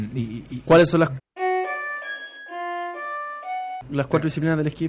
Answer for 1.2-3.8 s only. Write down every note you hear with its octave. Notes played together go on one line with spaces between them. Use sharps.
F#4
D5
G#6
F4
D5
F#5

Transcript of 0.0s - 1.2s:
y, ¿Cuáles son las,